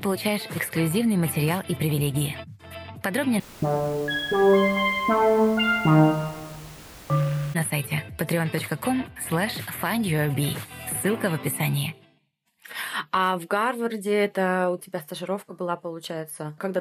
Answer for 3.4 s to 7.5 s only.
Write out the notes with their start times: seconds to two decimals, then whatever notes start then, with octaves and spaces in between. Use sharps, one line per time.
3.62 D3
4.08 G#6
4.31 G3
4.53 C6
4.77 C6
5.08 A3
5.57 F5
5.85 D#3
7.10 D3